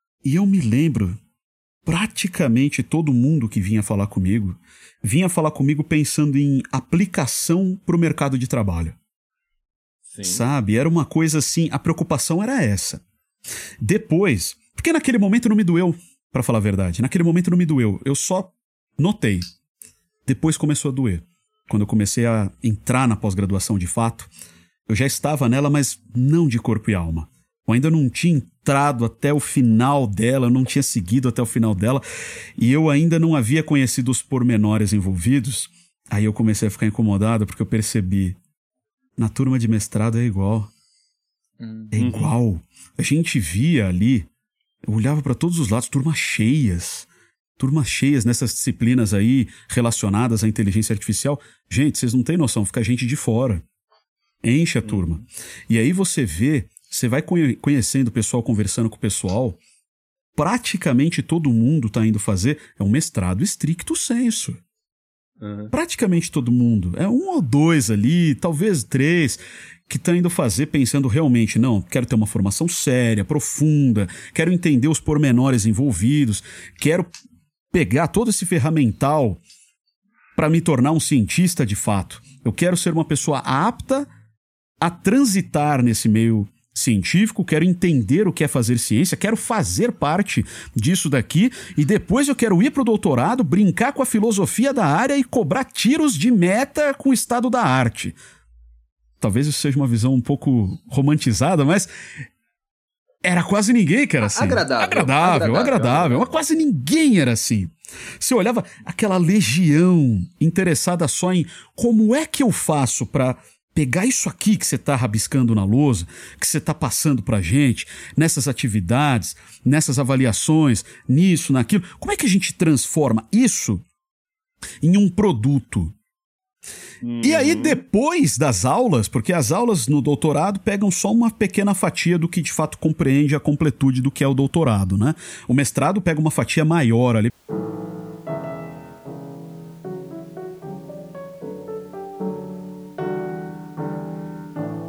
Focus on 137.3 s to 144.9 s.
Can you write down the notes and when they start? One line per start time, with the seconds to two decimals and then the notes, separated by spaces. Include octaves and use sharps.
137.49 B1 A2 E3 A3
138.27 E1 E2 C#3 E5
138.44 E5
139.05 E1 E2 C#3
139.85 E2 C#3 F#3 F#4
140.11 E4
140.37 F#4
140.62 E2 C#3 F#3 G4
140.89 D5
141.15 C#5
141.41 F#2 D3 F#3 A3 B4
141.68 A4
141.93 G4
142.20 F#2 D3 F#3 A3
142.98 E2 D3 G3 F#4
143.77 E2 D3 G3
144.56 A1 A2 E3 D4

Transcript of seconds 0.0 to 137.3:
e eu me lembro, praticamente todo mundo que vinha falar comigo, vinha falar comigo pensando em aplicação para o mercado de trabalho. Sabe? Era uma coisa assim, a preocupação era essa. Depois, porque naquele momento não me doeu, para falar a verdade, naquele momento não me doeu, eu só notei. Depois começou a doer. Quando eu comecei a entrar na pós-graduação de fato, eu já estava nela, mas não de corpo e alma. Eu ainda não tinha entrado até o final dela, eu não tinha seguido até o final dela, e eu ainda não havia conhecido os pormenores envolvidos. Aí eu comecei a ficar incomodado porque eu percebi. Na turma de mestrado é igual. É igual. A gente via ali, eu olhava para todos os lados, turmas cheias. Turmas cheias nessas disciplinas aí relacionadas à inteligência artificial. Gente, vocês não têm noção, fica gente de fora. Enche a turma. E aí você vê, você vai conhe- conhecendo o pessoal, conversando com o pessoal. Praticamente todo mundo está indo fazer é um mestrado estricto senso. Praticamente todo mundo. É um ou dois ali, talvez três, que estão indo fazer pensando realmente, não, quero ter uma formação séria, profunda, quero entender os pormenores envolvidos, quero pegar todo esse ferramental para me tornar um cientista de fato. Eu quero ser uma pessoa apta a transitar nesse meio científico, quero entender o que é fazer ciência, quero fazer parte disso daqui e depois eu quero ir pro doutorado, brincar com a filosofia da área e cobrar tiros de meta com o estado da arte. Talvez isso seja uma visão um pouco romantizada, mas era quase ninguém que era assim. Agradável. Agradável, agradável. agradável. Mas quase ninguém era assim. Você olhava aquela legião interessada só em como é que eu faço para pegar isso aqui que você está rabiscando na lousa, que você está passando para a gente, nessas atividades, nessas avaliações, nisso, naquilo, como é que a gente transforma isso em um produto? Uhum. E aí, depois das aulas, porque as aulas no doutorado pegam só uma pequena fatia do que de fato compreende a completude do que é o doutorado, né? O mestrado pega uma fatia maior ali,